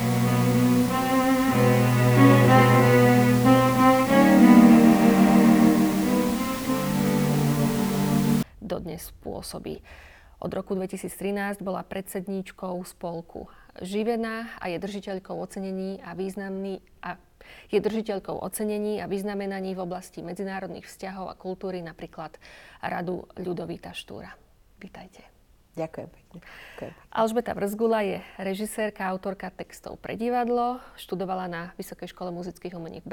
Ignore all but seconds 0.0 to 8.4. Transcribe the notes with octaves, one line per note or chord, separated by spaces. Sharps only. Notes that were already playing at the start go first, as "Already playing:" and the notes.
Already playing: B2 F#3 A#3
B3
B3
C4
B2 G#3 B3
C#4
C4
B3
C4
C4
D#3 G3 A#3 C#4
B3
C4
B3
C4
D3 G3 A#3 C4
B3